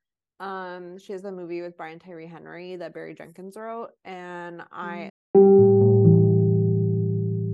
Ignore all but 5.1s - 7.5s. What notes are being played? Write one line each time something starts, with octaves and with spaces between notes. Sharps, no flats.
G3 G4
A2
A2
E3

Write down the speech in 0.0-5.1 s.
Um, she has the movie with Brian Tyree Henry that Barry Jenkins wrote, and I